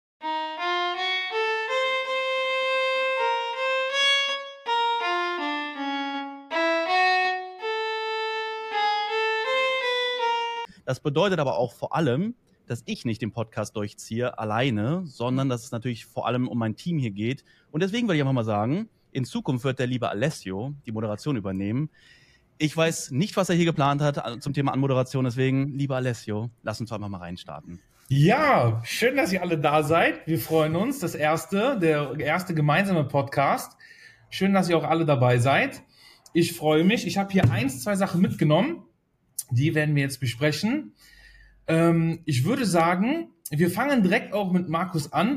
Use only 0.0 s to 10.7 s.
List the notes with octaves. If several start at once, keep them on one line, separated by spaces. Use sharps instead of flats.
D#4
F4
F#4
A4
C5
C5
A#4
C5
C#5
A#4
F4
D4
C#4
E4
F#4
A4
G#4
A4
C5
B4
A#4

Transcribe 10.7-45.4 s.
Das bedeutet aber auch vor allem, dass ich nicht den Podcast durchziehe alleine, sondern dass es natürlich vor allem um mein Team hier geht. Und deswegen würde ich einfach mal sagen, in Zukunft wird der liebe Alessio die Moderation übernehmen. Ich weiß nicht, was er hier geplant hat zum Thema Anmoderation, deswegen, lieber Alessio, lass uns einfach mal reinstarten. Ja, schön, dass ihr alle da seid. Wir freuen uns. Das erste, der erste gemeinsame Podcast. Schön, dass ihr auch alle dabei seid. Ich freue mich. Ich habe hier eins, zwei Sachen mitgenommen. Die werden wir jetzt besprechen. Ähm, ich würde sagen, wir fangen direkt auch mit Markus an.